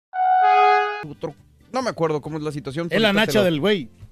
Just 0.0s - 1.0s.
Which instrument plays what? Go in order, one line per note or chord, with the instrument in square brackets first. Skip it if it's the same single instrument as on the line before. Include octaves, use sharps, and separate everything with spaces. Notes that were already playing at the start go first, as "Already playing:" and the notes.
[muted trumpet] F#5
[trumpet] G#4